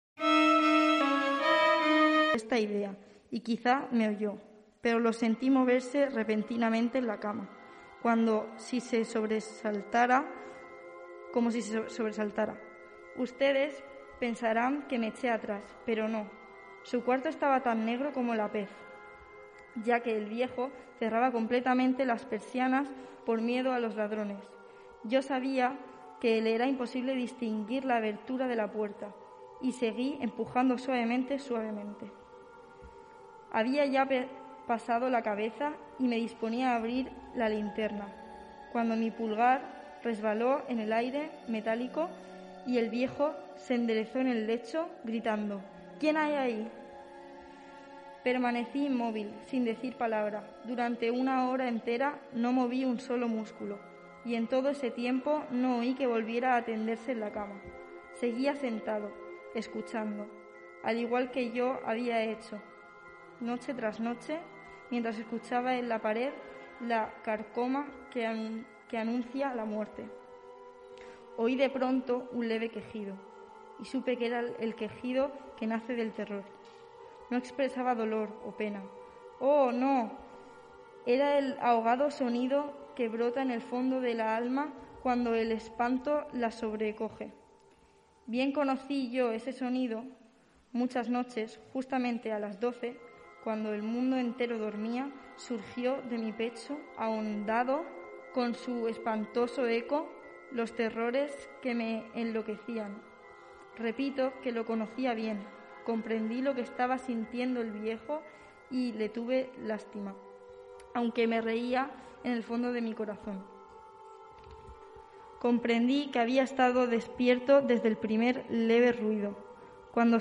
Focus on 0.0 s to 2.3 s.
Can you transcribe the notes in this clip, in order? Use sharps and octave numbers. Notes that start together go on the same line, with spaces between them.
D#4 E5
D#4 E5
C#4 C#5
E4 D#5
D#4 D#5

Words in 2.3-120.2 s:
esta idea y quizá me oyó, pero lo sentí moverse repentinamente en la cama, cuando si se sobresaltara como si se sobresaltara. Ustedes pensarán que me eché atrás, pero no. Su cuarto estaba tan negro como la pez, ya que el viejo cerraba completamente las persianas por miedo a los ladrones. Yo sabía que le era imposible distinguir la abertura de la puerta y seguí empujando suavemente, suavemente. Había ya pasado la cabeza y me disponía a abrir la linterna, cuando mi pulgar resbaló en el aire metálico y el viejo se enderezó en el lecho gritando ¿Quién hay ahí? Permanecí inmóvil, sin decir palabra. Durante una hora entera no moví un solo músculo, y en todo ese tiempo no oí que volviera a tenderse en la cama. Seguía sentado, escuchando, al igual que yo había hecho, noche tras noche, mientras escuchaba en la pared la carcoma que, que anuncia la muerte. Oí de pronto un leve quejido, y supe que era el quejido que nace del terror. No expresaba dolor o pena. Oh, no. Era el ahogado sonido que brota en el fondo de la alma cuando el espanto la sobrecoge. Bien conocí yo ese sonido muchas noches, justamente a las doce, cuando el mundo entero dormía, surgió de mi pecho, ahondado con su espantoso eco, los terrores que me enloquecían. Repito que lo conocía bien, comprendí lo que estaba sintiendo el viejo y le tuve lástima, aunque me reía en el fondo de mi corazón. Comprendí que había estado despierto desde el primer leve ruido. Cuando